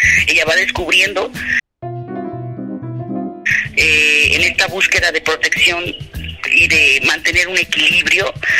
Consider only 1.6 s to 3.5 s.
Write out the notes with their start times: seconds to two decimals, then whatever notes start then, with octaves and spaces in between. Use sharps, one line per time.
1.82 B2 F4
2.08 G3 C4 D#4 F#4
2.15 F4
2.24 E4
2.32 B2 F4
2.57 G3 C4 D#4
2.82 B2 E4
2.99 F4
3.08 G3 C4 D#4
3.15 F4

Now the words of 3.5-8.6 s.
eh, en esta búsqueda de protección y de mantener un equilibrio,